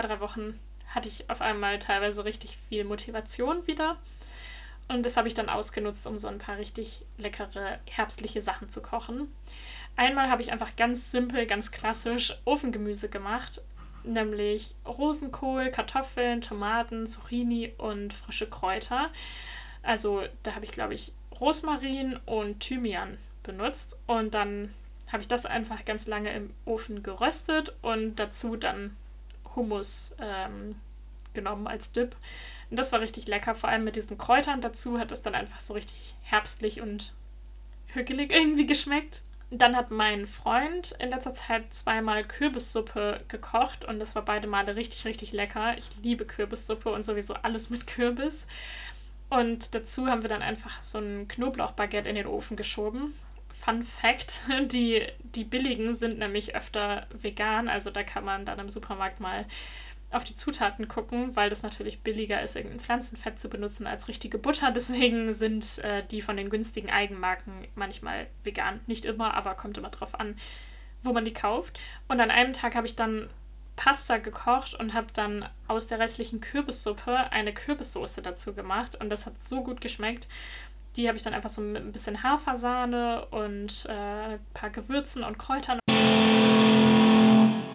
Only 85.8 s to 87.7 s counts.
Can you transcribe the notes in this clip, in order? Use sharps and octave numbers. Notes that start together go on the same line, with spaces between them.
A3 C4